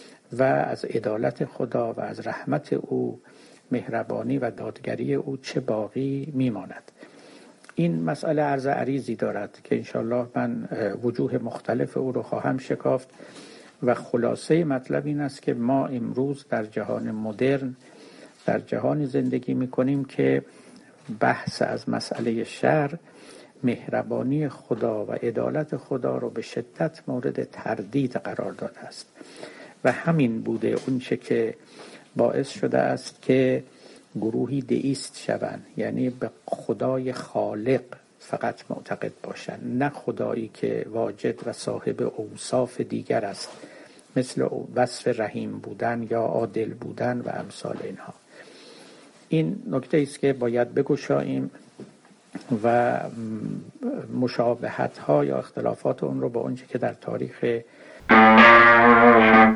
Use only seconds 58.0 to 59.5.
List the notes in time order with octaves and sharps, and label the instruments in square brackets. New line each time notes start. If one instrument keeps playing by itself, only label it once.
[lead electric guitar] A2
A#2
A2
A2